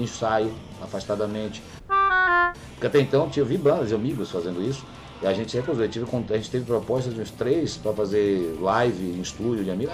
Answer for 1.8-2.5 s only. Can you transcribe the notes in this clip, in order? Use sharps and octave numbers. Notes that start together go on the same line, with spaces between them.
G4
F#4
F4